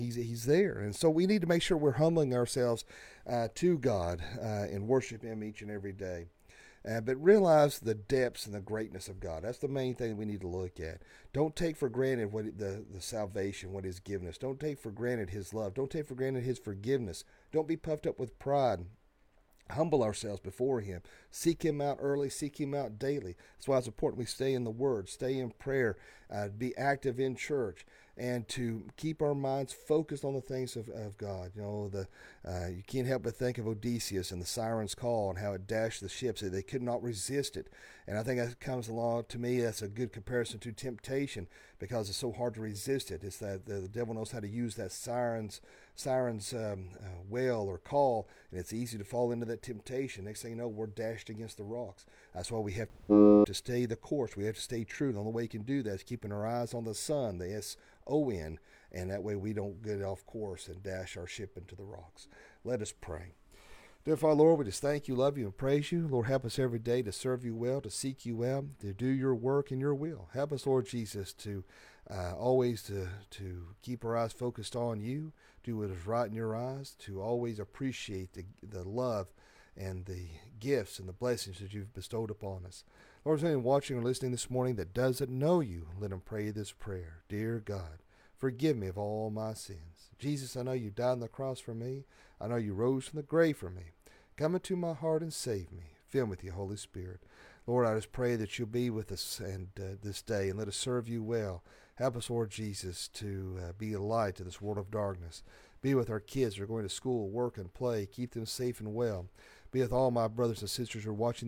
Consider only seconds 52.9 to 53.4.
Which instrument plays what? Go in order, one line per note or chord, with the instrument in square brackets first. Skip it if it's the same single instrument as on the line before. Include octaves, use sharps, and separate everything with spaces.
[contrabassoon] G#2